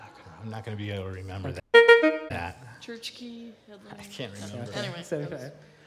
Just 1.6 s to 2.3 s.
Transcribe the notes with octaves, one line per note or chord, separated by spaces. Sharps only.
A#4
A#4
D#4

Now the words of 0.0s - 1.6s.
I'm not going to be able to remember Okay.